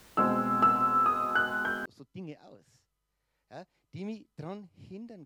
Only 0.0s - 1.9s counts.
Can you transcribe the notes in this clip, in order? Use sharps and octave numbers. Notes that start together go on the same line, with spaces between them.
B2 G#3 C4 E6
E6
D#6
F#6
G6